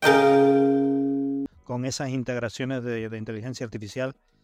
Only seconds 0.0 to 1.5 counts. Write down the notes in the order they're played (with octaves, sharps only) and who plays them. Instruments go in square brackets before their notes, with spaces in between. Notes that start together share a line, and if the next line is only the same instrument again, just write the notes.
[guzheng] C#3 A#4 D#5 G5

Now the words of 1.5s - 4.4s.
con esas integraciones de, inteligencia artificial